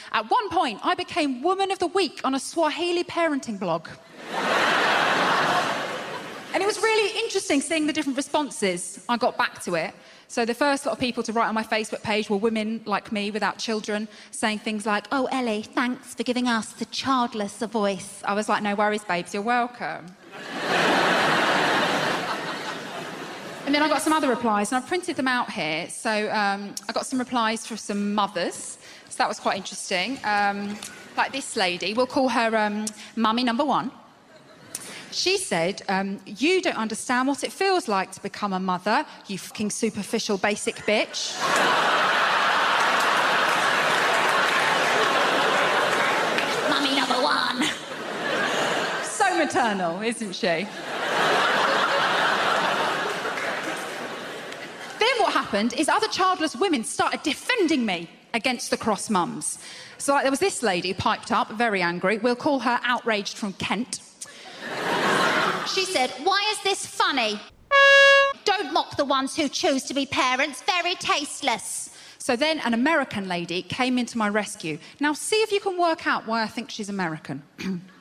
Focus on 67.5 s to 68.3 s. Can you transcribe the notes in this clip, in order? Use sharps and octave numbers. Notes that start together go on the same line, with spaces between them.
C#5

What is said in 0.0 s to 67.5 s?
At one point, I became Woman of the Week on a Swahili parenting blog. and it was really interesting seeing the different responses. I got back to it. So the first lot of people to write on my Facebook page were women like me without children, saying things like, "Oh, Ellie, thanks for giving us the childless a voice." I was like, "No worries, babes, you're welcome." and then I got some other replies, and I've printed them out here. So um, I got some replies from some mothers. So that was quite interesting. Um, like this lady, we'll call her um, Mummy Number One. She said, um, You don't understand what it feels like to become a mother, you fucking superficial basic bitch. Mummy number one. so maternal, isn't she? then what happened is other childless women started defending me against the cross mums. So like, there was this lady who piped up, very angry. We'll call her outraged from Kent. She said, Why is this funny?